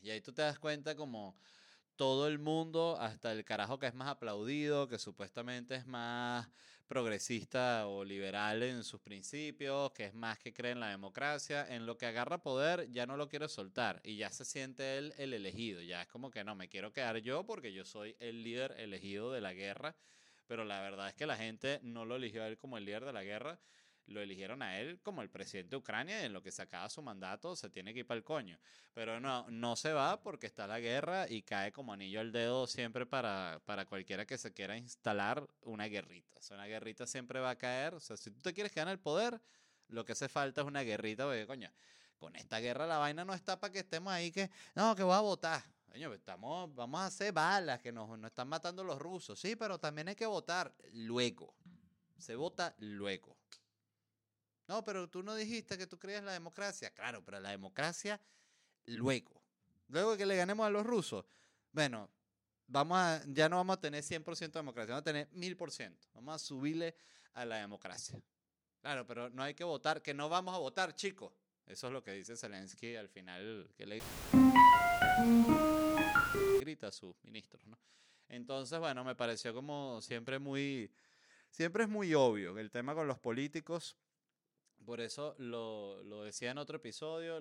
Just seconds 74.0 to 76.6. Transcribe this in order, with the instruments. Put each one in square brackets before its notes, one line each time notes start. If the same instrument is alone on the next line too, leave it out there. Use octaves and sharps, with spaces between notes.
[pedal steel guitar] C4
B5
F5
F#5
A#3
D#4
G#5
F6
G4